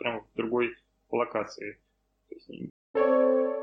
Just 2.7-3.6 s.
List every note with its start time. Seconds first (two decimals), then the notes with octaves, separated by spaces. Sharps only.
2.95 C4 A4 C#5 D5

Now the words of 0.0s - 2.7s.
прямо в другой локации. Есть,